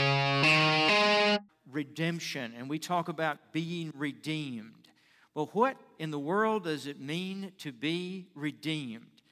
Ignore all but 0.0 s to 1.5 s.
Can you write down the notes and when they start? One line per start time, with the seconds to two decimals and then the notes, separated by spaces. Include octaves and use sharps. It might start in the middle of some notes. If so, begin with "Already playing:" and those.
Already playing: C#3
0.43 D#3
0.89 G#3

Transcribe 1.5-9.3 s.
redemption, and we talk about being redeemed. Well, what in the world does it mean to be redeemed?